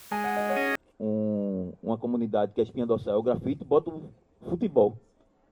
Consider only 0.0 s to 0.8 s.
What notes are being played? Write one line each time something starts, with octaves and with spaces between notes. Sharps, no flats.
G#3 G#5
F#5
D#5
C#5 F#5
C#4 G#4 D#5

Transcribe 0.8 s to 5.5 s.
um, uma comunidade que a espinha dorsal é o grafite, boto futebol.